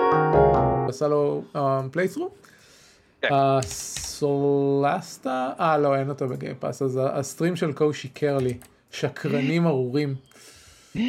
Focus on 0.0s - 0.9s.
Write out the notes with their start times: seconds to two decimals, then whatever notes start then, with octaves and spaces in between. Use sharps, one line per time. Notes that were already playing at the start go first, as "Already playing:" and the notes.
Already playing: C#4 F#4 G#4 A#4 C5
0.12 D#3
0.33 C#2 F4 G#4
0.54 C3